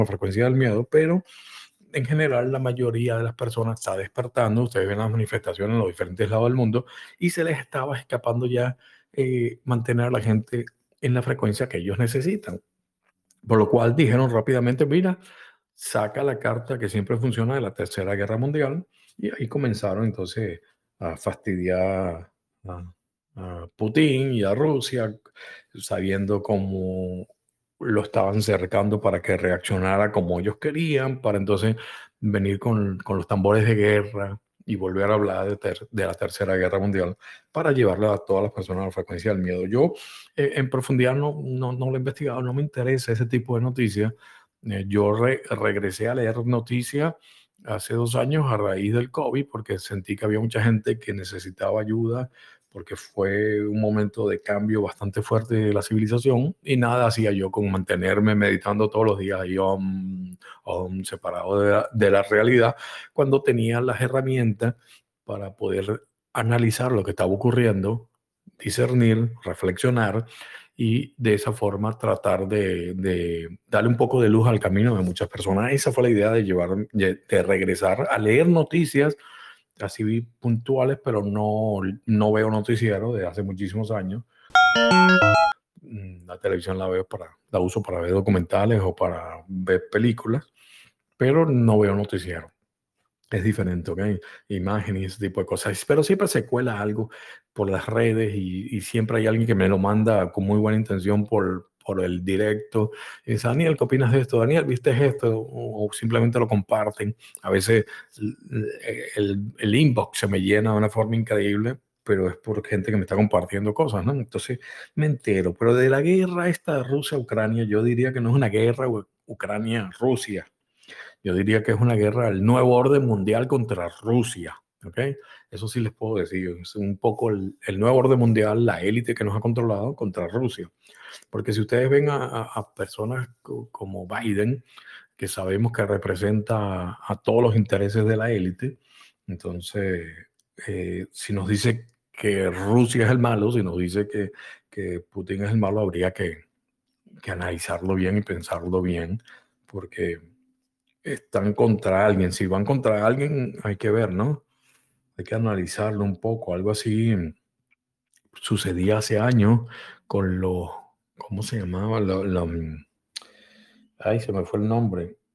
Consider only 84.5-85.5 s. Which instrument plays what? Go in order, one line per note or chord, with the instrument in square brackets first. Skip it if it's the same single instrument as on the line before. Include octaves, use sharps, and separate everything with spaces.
[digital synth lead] F#5 [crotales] F6
[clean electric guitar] A#3 [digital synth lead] D5
[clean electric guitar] F#3 [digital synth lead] A5
[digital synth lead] C#5
[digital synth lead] G#2 [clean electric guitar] E5
[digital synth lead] G#5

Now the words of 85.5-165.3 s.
Mm, la televisión la veo para, la uso para ver documentales o para ver películas, pero no veo noticiero. Es diferente, ¿ok? Imágenes y ese tipo de cosas. Pero siempre se cuela algo por las redes y, y siempre hay alguien que me lo manda con muy buena intención por, por el directo. Y dice, Daniel, ¿qué opinas de esto? Daniel, ¿viste esto? O, simplemente lo comparten. A veces el, el, inbox se me llena de una forma increíble, pero es por gente que me está compartiendo cosas, ¿no? Entonces me entero. Pero de la guerra esta Rusia-Ucrania, yo diría que no es una guerra Ucrania-Rusia. Yo diría que es una guerra del nuevo orden mundial contra Rusia. ¿Ok? Eso sí les puedo decir. Es un poco el, el nuevo orden mundial, la élite que nos ha controlado contra Rusia. Porque si ustedes ven a, personas como Biden, que sabemos que representa a todos los intereses de la élite, entonces, eh, si nos dice que Rusia es el malo, si nos dice que, que Putin es el malo, habría que, que analizarlo bien y pensarlo bien, porque están contra alguien. Si van contra alguien, hay que ver, ¿no? Hay que analizarlo un poco. Algo así sucedía hace años con los ¿Cómo se llamaba? Mm, ay, se me fue el nombre.